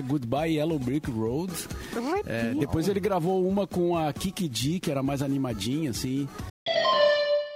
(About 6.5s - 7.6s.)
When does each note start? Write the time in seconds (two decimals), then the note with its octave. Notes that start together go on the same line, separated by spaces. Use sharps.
6.68 E5
6.76 D#5
6.85 C6
6.93 D5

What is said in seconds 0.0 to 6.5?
Goodbye Yellow Brick Road. É, depois ele gravou uma com a Kiki D, que era mais animadinha, assim.